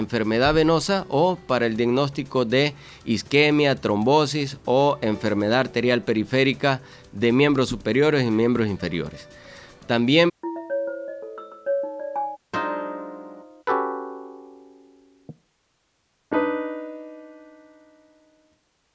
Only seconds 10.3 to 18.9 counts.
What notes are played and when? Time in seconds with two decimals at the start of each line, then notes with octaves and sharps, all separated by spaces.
10.43 E4
10.56 E5
10.70 C#5
10.87 C5
11.08 D#5
11.22 A4
11.38 E6
11.52 E6
11.66 C#5
11.83 D#4
12.00 D5
12.16 G#5
12.53 F#3 G#3 D4 D#4 F4 C5
13.67 C#4 F#4 G4 A4 B4
16.31 D4 D#4 B4 D#5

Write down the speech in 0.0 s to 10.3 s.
enfermedad venosa o para el diagnóstico de isquemia, trombosis o enfermedad arterial periférica de miembros superiores y miembros inferiores. También